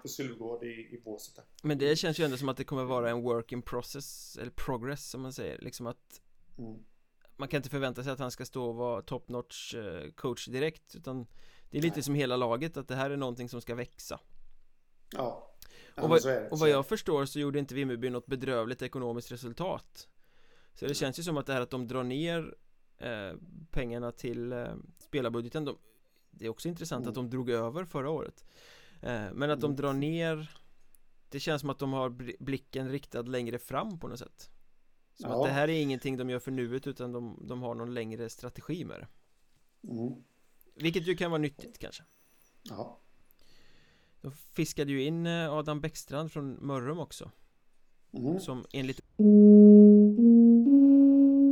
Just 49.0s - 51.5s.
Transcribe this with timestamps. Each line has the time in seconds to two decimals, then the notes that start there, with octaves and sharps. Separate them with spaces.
49.20 G#3
50.18 A#3
50.67 C#4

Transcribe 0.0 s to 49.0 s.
på Sylvgård i, i båset Men det känns ju ändå som att det kommer vara en work in process Eller progress som man säger Liksom att mm. Man kan inte förvänta sig att han ska stå och vara top notch coach direkt Utan Det är lite Nej. som hela laget att det här är någonting som ska växa Ja och, vad, och vad jag förstår så gjorde inte Vimmerby något bedrövligt ekonomiskt resultat Så det känns ju som att det här att de drar ner eh, pengarna till eh, spelarbudgeten de, Det är också intressant mm. att de drog över förra året eh, Men att de mm. drar ner Det känns som att de har blicken riktad längre fram på något sätt Som ja. att det här är ingenting de gör för nuet utan de, de har någon längre strategi med det mm. Vilket ju kan vara nyttigt kanske Ja de fiskade ju in eh, Adam Bäckstrand från Mörrum också. Mm. Som enligt